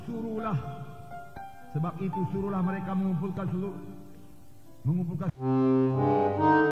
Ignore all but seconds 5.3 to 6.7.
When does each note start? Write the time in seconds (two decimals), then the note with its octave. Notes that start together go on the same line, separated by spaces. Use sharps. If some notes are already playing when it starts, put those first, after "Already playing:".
5.37 C3
5.92 G2 G#3
6.37 D3 D#4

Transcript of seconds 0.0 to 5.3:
suruhlah sebab itu suruhlah mereka mengumpulkan seluruh mengumpulkan